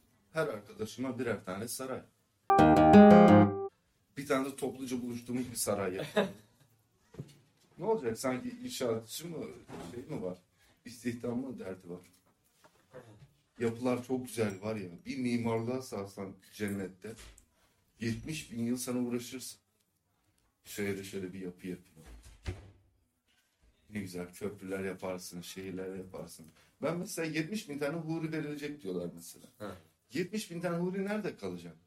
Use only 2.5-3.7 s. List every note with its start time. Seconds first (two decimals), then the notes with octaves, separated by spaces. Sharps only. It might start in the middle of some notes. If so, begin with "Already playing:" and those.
Already playing: G4
2.59 D#2
2.76 D#2
2.93 G#3
3.11 F3
3.28 G#2